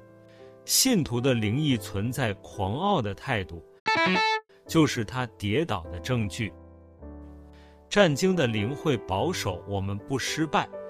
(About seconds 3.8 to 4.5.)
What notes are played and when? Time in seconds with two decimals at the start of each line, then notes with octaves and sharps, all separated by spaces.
3.88 A4
3.97 E4
4.06 F#3
4.15 A4